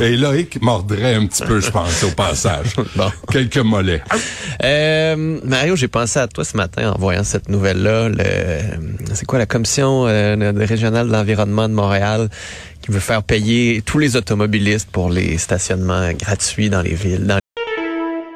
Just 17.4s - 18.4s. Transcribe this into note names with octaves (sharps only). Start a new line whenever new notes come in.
A#4
A4
E4